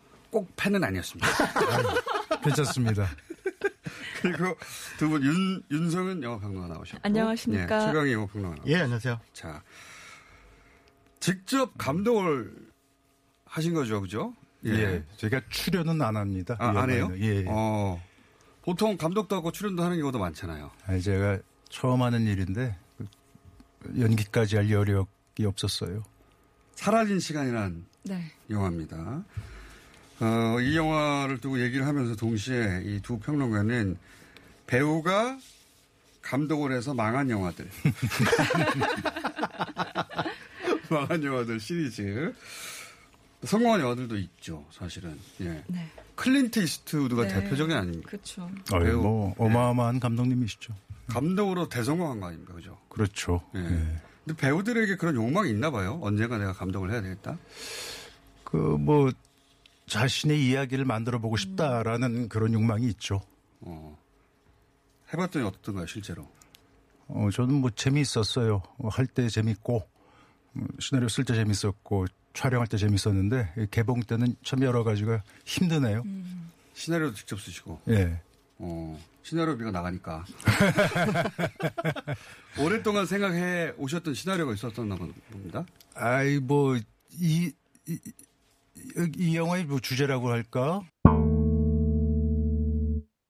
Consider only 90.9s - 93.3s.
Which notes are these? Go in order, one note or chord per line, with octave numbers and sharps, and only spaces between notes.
D#2 A3